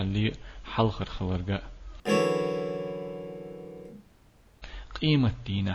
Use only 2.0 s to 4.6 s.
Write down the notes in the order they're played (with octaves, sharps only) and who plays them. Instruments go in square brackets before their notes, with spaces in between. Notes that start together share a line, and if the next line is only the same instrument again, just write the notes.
[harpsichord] F#2 D3 E3 E4 C#5